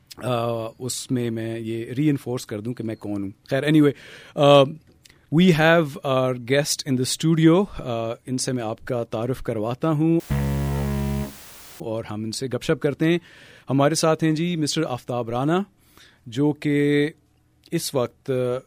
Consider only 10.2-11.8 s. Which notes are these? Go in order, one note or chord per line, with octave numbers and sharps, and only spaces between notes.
C#2